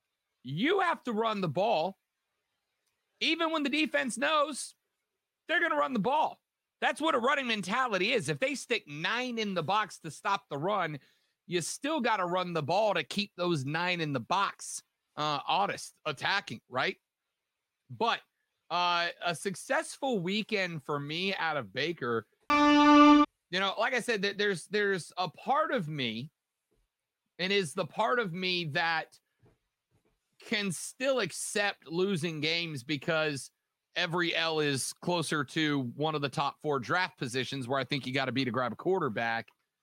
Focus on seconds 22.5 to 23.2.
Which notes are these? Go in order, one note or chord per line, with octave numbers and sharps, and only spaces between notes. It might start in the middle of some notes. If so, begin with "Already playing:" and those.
Already playing: D4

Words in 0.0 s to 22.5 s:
you have to run the ball even when the defense knows they're going to run the ball. That's what a running mentality is. If they stick nine in the box to stop the run, you still got to run the ball to keep those nine in the box uh, honest, attacking, right? But uh, a successful weekend for me out of Baker,